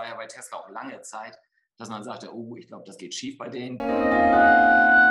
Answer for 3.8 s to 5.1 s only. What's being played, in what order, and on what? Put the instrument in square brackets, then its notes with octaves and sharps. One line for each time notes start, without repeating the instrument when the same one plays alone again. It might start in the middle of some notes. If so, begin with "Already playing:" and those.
Already playing: [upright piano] A#3 C#4
C4 D#4
[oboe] D#5
[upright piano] C#4 F4
[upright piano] F4 G#4 [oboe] F#5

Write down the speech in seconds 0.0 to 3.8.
War ja bei Tesla auch lange Zeit, dass man sagte, oh, ich glaube, das geht schief bei denen.